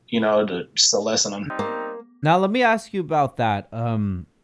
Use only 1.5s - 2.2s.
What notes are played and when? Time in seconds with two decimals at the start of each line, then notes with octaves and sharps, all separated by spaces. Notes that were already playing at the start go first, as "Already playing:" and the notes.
Already playing: G3 C4 D#4
1.59 A#3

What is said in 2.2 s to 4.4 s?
Now, let me ask you about that. Um,